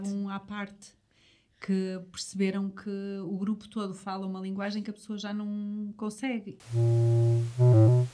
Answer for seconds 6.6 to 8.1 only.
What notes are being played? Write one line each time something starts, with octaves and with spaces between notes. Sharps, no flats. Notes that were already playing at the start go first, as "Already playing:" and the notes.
A#2
B2
A2
B2